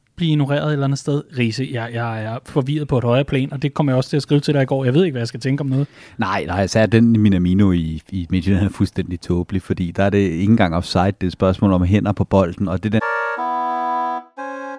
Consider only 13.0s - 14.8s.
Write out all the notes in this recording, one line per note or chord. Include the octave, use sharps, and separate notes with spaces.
A#4 C#5 D5 A5
B3 E4
C#4 C5 G#5